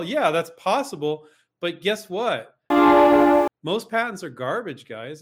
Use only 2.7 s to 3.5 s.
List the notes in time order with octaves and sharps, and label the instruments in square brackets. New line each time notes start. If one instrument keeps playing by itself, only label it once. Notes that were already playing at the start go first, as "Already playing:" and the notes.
Already playing: [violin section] D4 F4 G#4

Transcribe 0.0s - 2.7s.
Yeah, that's possible. But guess what?